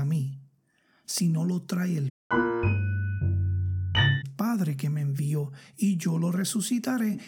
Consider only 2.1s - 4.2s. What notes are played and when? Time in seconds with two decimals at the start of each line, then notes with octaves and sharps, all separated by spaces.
2.31 A#2 B5 F#6
2.63 G2 G3 A3 D#7
3.21 F#2 D3
3.95 G#2 C#3 A6 A#6 F#7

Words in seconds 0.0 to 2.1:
mí si no lo trae el